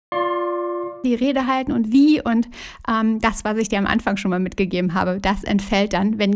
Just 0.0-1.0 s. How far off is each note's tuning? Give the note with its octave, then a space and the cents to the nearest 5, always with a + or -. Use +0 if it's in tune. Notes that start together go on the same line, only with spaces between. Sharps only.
F4 +0 D5 +0 C6 +30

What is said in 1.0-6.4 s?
die Rede halten und wie? Und ähm, das, was ich dir am Anfang schon mal mitgegeben habe, das entfällt dann, wenn